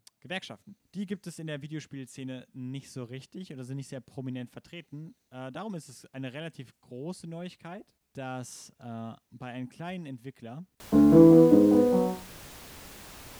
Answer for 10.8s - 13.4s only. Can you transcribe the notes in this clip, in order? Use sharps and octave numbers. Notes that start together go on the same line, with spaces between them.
D2
E3
B3
G#2
B3
F#3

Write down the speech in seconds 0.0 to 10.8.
Gewerkschaften. Die gibt es in der Videospielszene nicht so richtig oder sind nicht sehr prominent vertreten. Äh, darum ist es eine relativ große Neuigkeit, dass äh, bei einem kleinen Entwickler,